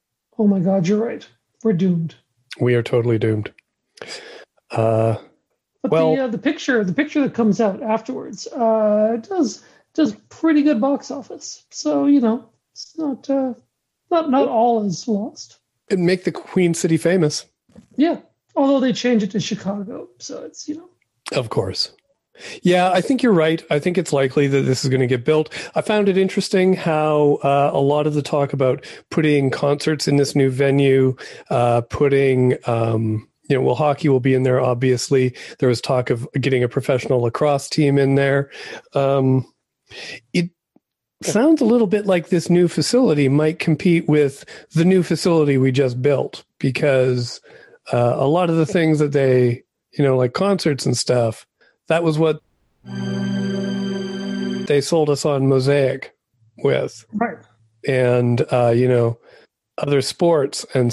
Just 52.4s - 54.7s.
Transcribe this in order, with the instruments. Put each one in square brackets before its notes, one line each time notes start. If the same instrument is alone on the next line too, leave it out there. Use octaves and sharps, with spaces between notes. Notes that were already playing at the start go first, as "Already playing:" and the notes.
[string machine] B2 G3 G6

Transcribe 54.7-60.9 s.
they sold us on Mosaic with. Right. And, uh, you know, other sports and